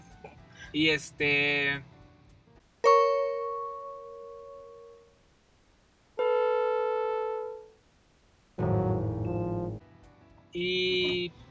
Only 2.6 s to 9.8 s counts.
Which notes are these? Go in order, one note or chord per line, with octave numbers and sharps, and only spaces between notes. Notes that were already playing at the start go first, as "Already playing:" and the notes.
A#4 C#5 C#6
A4 B4
G#1 F2 A2 F#3
F3 E7